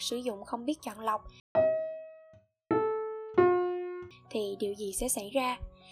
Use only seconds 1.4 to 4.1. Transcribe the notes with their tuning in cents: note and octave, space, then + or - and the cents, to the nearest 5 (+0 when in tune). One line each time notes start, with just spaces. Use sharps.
D#5 +40
A4 -10
F4 +40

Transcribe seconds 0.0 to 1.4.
sử dụng không biết chọn lọc